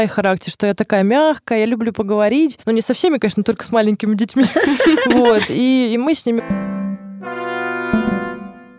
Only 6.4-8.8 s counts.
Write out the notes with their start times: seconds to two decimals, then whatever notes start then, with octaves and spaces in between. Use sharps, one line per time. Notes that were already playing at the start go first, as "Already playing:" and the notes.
Already playing: E3 A3 C4
6.50 G3
7.22 B2 B3 F4
7.93 A3
8.07 A3
8.11 G3